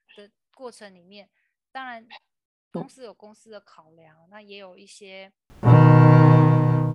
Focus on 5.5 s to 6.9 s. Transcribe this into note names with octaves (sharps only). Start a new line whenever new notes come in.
B2 D#3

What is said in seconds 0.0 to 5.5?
的过程里面，当然公司有公司的考量，那也有一些